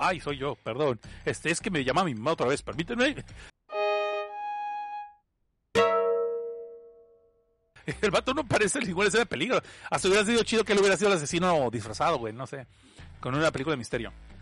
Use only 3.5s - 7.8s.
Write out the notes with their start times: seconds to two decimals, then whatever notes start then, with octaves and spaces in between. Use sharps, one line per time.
3.72 G#4 D#5
4.30 G#5
5.75 A#4 C#5 E5